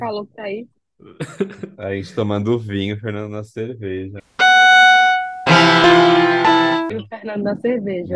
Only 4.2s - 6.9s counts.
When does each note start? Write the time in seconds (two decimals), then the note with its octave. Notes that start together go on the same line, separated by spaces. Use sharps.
4.39 F#5
5.47 C3 E3 F3 E4
5.84 F4
6.45 E4 A5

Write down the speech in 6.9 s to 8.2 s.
E o Fernando na cerveja.